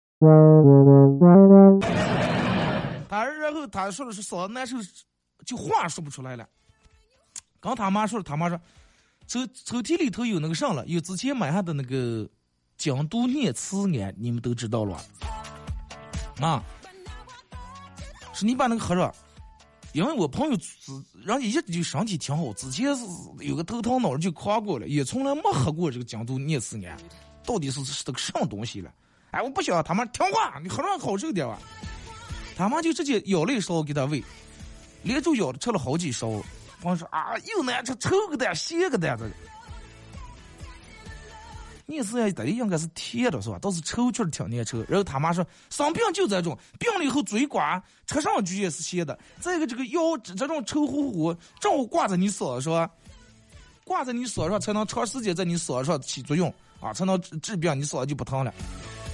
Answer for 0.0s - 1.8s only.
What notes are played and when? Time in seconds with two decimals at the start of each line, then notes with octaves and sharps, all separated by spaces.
0.21 D#3
0.64 C#3
0.85 C#3
1.21 F3
1.35 G3
1.49 G3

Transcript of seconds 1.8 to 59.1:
他然后他说的是嗓子难受，就话说不出来了。刚他妈说，他妈说抽抽屉里头有那个啥了，有之前买下的那个精度念慈庵，你们都知道了。啊，是你把那个喝着，因为我朋友之人家一直就身体挺好，之前是有个头疼脑热就夸过了，也从来没喝过这个精度念慈庵。到底是是个什么东西了？哎，我不想他妈听话，你喝上好受点吧。他妈就直接舀了一勺给他喂，连着舀吃了好几勺。朋友说啊，又难吃，臭个蛋，咸个蛋，这个。你是呀，这应该是甜的是吧？倒是臭确实挺难吃。然后他妈说，生病就这种，病了以后嘴刮，吃上去也是咸的。再一个，这个药这种臭乎乎，正好挂在你嗓子上，挂在你手上才能长时间在你手上起作用。啊，才能治病，你手上就不疼了。